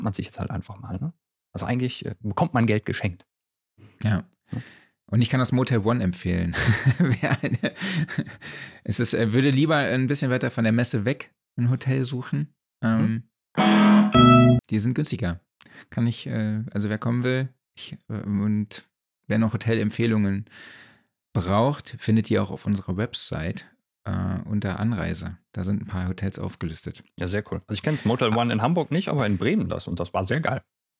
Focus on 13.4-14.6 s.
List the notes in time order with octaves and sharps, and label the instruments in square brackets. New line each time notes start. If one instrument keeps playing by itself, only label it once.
[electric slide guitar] E2 G#3 F#5
[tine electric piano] D2 B2 [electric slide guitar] E5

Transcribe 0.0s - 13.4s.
man sich jetzt halt einfach mal. Ne? Also eigentlich äh, bekommt man Geld geschenkt. Ja. Und ich kann das Motel One empfehlen. Es ist, er würde lieber ein bisschen weiter von der Messe weg ein Hotel suchen. Ähm,